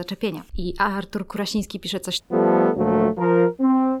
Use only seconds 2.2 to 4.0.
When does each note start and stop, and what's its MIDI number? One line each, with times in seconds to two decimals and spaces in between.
2.31 2.70 53
2.31 2.70 55
2.31 2.70 57
2.31 2.70 59
2.31 2.70 69
2.76 3.08 38
2.76 3.08 46
2.76 3.08 53
2.76 3.08 54
2.76 3.08 57
3.18 3.46 53
3.18 3.46 70
3.60 3.94 60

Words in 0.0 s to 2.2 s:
zaczepienia. I Artur Kurasiński pisze coś